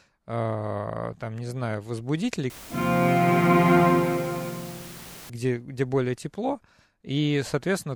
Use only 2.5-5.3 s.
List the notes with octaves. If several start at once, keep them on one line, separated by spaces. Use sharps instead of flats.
D#2 C3 F3 C4 F4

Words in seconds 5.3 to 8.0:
где, где более тепло, и, соответственно,